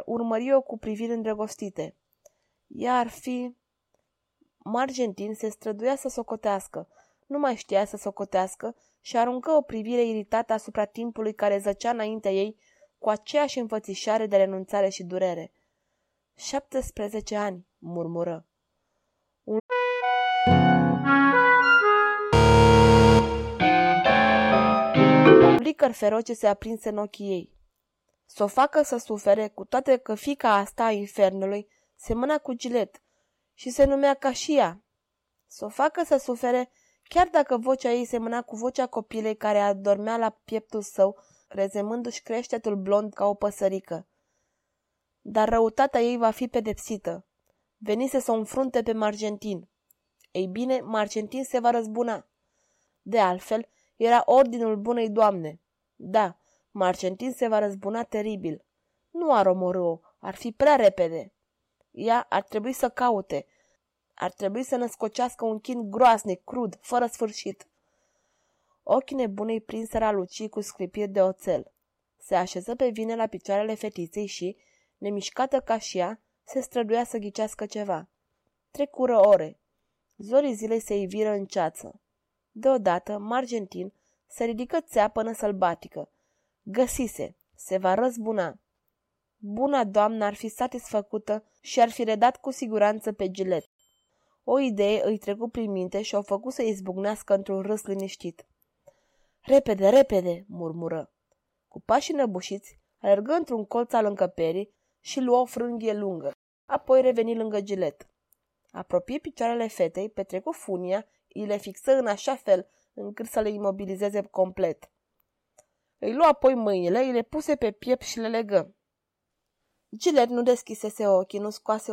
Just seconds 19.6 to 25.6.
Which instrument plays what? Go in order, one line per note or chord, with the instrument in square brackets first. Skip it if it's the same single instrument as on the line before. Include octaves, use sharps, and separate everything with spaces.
[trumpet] B4
F#5
[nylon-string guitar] C#3 F3 B3
[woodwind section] C#4
B4
F6
G#4
[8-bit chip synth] D2 A2 A#4
[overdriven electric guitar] F3 [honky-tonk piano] D#4 [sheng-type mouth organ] F#5
[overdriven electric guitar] A3 C5 [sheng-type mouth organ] C#5 G5 [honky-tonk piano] E5 A6
[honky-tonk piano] G3 E5 G5 [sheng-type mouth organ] D#6
[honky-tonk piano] C3 G3 G#3 [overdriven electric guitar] D#3 [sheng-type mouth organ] C4
[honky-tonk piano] A#3 G4 [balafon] E4 F#4 A4
[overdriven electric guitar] C3 [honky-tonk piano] C5 F5 G#5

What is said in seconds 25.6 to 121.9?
licăr feroce se aprinse în ochii ei. Să o facă să sufere, cu toate că fica asta a infernului semăna cu gilet și se numea ca și ea. Să o facă să sufere, chiar dacă vocea ei semăna cu vocea copilei care adormea la pieptul său, rezemându-și creștetul blond ca o păsărică. Dar răutatea ei va fi pedepsită. Venise să o înfrunte pe Margentin. Ei bine, Margentin se va răzbuna. De altfel, Era ordinul bunei doamne. Da, Marcentin se va răzbuna teribil. Nu ar omorâ-o, ar fi prea repede. Ea ar trebui să caute. Ar trebui să născocească un chin groasnic, crud, fără sfârșit. Ochii nebunei prinseră lucii cu sclipiri de oțel. Se așeză pe vine la picioarele fetiței și, nemișcată ca și ea, se străduia să ghicească ceva. Trecură ore. Zorii zilei se iviră în ceață. Deodată, Margentin se ridică țeapănă sălbatică. Găsise, se va răzbuna. Buna doamnă ar fi satisfăcută și ar fi redat cu siguranță pe gilet. O idee îi trecu prin minte și o făcu să izbucnească într-un râs liniștit. Repede, repede, murmură. Cu pașii năbușiți, alergă într-un colț al încăperii și luă o frânghie lungă. Apoi reveni lângă gilet. Apropie picioarele fetei, petrecu funia, îi le fixă în așa fel încât să le imobilizeze complet. Îi lua apoi mâinile, îi le puse pe piept și le legă. Gilet nu deschisese ochii, nu scoase